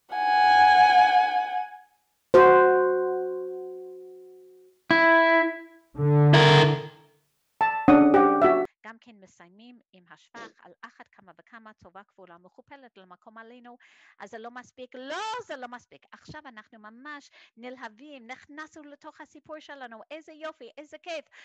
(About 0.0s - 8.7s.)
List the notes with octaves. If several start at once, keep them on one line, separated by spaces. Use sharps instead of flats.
F#5 G#5
F#4 C5
E4
D3
E4 A#4
A5
C#4 D4 F#5 D#6
G4 F#5
F#4 E5